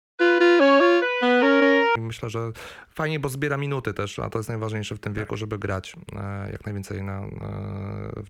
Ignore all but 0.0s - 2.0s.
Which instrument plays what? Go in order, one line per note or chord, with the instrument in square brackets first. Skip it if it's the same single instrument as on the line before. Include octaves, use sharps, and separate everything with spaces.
[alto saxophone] F4 [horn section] B4
[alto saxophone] F4
[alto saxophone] C#4 [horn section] C#5
[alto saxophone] F4
[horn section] B4
[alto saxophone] B3
[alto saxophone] C#4 [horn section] A#4
[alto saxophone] C#4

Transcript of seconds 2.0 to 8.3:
i myślę, że fajnie, bo zbiera minuty też, a to jest najważniejsze w tym wieku, tak. żeby grać e, jak najwięcej na, w